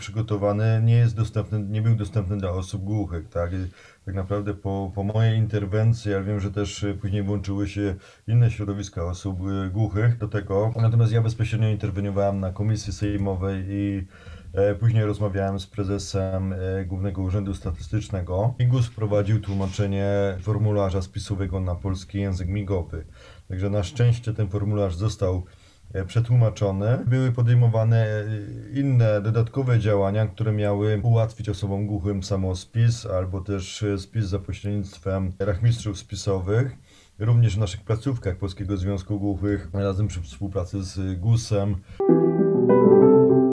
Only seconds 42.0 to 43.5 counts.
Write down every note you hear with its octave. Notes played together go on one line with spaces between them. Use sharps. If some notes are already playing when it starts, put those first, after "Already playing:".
Already playing: G4
E3
E3
G3
B2
G3 B4
G2 A4
G4
C3 A4
C3
C3 G4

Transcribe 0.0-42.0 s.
przygotowany, nie jest dostępny, nie był dostępny dla osób głuchych, tak? Tak naprawdę po, po mojej interwencji, ja wiem, że też później włączyły się inne środowiska osób głuchych do tego, natomiast ja bezpośrednio interweniowałem na komisji sejmowej i Później rozmawiałem z prezesem e, Głównego Urzędu Statystycznego GUS wprowadził tłumaczenie formularza spisowego na polski język migowy. Także na szczęście ten formularz został e, przetłumaczony. Były podejmowane e, inne dodatkowe działania, które miały ułatwić osobom głuchym samospis albo też e, spis za pośrednictwem rachmistrzów spisowych. Również w naszych placówkach Polskiego Związku Głuchych, razem przy współpracy z GUS-em,